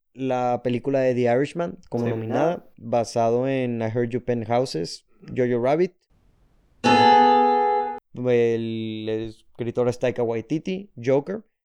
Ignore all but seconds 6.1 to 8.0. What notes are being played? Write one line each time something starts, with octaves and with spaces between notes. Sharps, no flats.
B3 G#4 A4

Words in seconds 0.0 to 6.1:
la película de The Irishman como nominada, basado en I Heard You Penthouses, Jojo Rabbit.